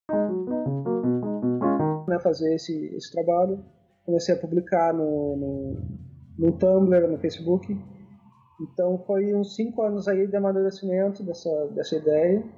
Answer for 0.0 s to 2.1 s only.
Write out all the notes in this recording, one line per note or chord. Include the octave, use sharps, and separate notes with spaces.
G#3 D#4
F#3
B3 D#4
C#3
F#3 A#3
B2
G#3 D#4
B2
G#3 C#4 F4
D#3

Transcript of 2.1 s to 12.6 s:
né, fazer esse, esse trabalho. Comecei a publicar no, no, no Tumblr, no Facebook. Então foi uns cinco anos aí de amadurecimento dessa, dessa ideia.